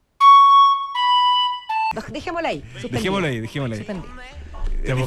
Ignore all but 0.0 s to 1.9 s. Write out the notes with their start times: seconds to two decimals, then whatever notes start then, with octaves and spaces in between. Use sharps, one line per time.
0.20 C#6
0.94 B5
1.69 A5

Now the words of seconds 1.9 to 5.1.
Dejémosla ahí. suspendido. Dejémosla ahí, dejémosla ahí. Difícil.